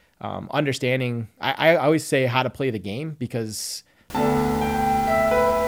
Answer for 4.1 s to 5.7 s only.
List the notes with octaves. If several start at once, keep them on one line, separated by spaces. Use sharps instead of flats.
D2 D3 B3 D4 A5
G5
E5
B4